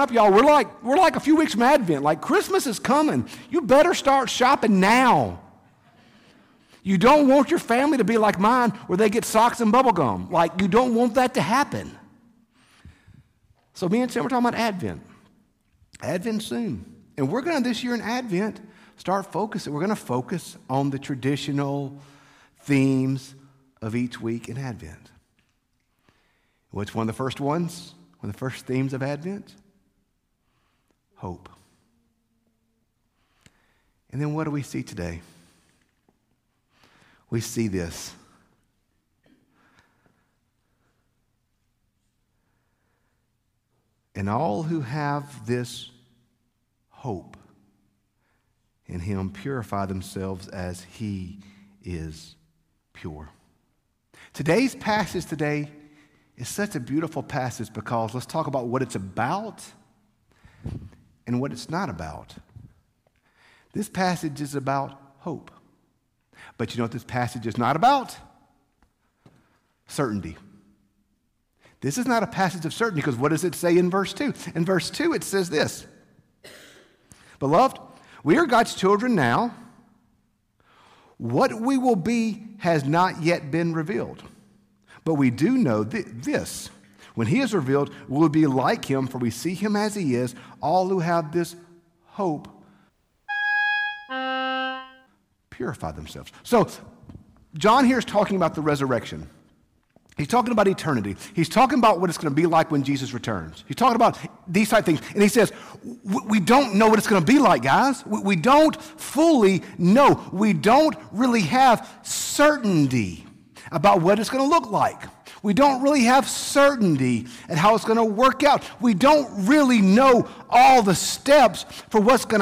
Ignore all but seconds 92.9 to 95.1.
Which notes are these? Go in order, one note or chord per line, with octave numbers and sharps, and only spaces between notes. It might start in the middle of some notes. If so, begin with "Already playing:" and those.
G#5
C4